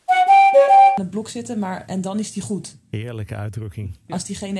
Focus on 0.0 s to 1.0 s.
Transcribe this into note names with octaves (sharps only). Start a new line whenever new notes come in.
F#5
G5
C#5
G5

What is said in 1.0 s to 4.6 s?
het blok zitten, maar en dan is die goed. Heerlijke uitdrukking. Als diegene